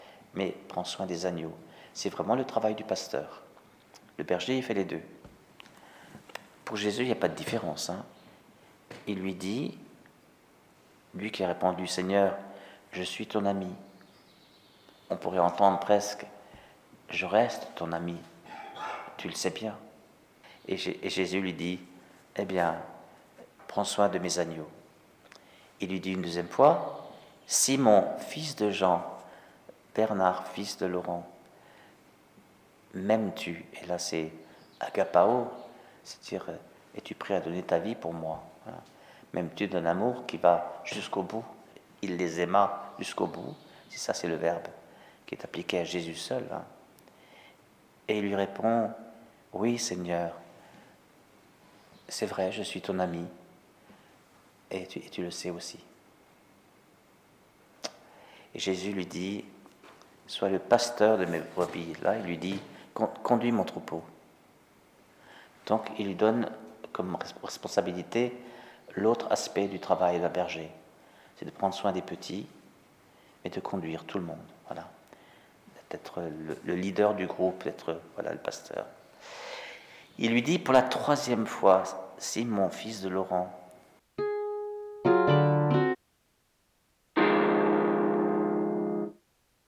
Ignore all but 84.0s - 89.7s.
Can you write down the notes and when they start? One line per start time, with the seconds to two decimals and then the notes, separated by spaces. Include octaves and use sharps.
84.18 G#4
85.05 F#3 F4 G#4
85.27 D3 A5 B5 D6
85.70 C4 F#4
87.17 D#3 F3 G#3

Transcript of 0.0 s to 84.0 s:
mais prends soin des agneaux. C'est vraiment le travail du pasteur. Le berger, il fait les deux. Pour Jésus, il n'y a pas de différence. Hein. Il lui dit, lui qui a répondu, Seigneur, je suis ton ami. On pourrait entendre presque, je reste ton ami. Tu le sais bien. Et, et Jésus lui dit, eh bien, prends soin de mes agneaux. Il lui dit une deuxième fois, Simon, fils de Jean, Bernard, fils de Laurent, m'aimes-tu Et là, c'est agapao, c'est-à-dire, es-tu prêt à donner ta vie pour moi M'aimes-tu d'un amour qui va jusqu'au bout Il les aima jusqu'au bout. C'est ça, c'est le verbe qui est appliqué à Jésus seul. Hein. Et il lui répond, oui Seigneur, c'est vrai, je suis ton ami, et tu le sais aussi. Et Jésus lui dit, sois le pasteur de mes brebis. Là, il lui dit, conduis mon troupeau. Donc, il lui donne comme responsabilité l'autre aspect du travail d'un berger. C'est de prendre soin des petits, mais de conduire tout le monde. Voilà. D'être le, leader du groupe, d'être voilà, le pasteur. Il lui dit pour la troisième fois, Simon, fils de Laurent,